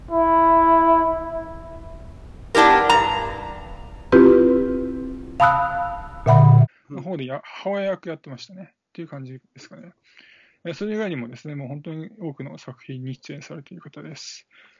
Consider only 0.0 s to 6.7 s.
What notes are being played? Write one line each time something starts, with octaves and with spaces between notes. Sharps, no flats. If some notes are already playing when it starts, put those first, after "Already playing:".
E4
B3 D4 E4 G4 A#4
G2 A#5
C4 E4 F4 G4 B4
F5 A5 B5 D#6 E6 F#6
A#2 D3 E5 F#5 B5